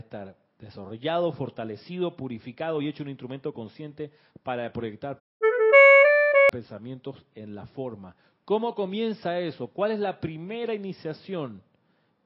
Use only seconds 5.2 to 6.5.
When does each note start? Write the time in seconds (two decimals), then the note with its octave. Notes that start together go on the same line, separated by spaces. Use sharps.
5.42 A4
5.50 B4
5.58 A4
5.72 C#5
6.04 D5
6.34 C#5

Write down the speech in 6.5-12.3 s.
pensamientos en la forma. ¿Cómo comienza eso? ¿Cuál es la primera iniciación?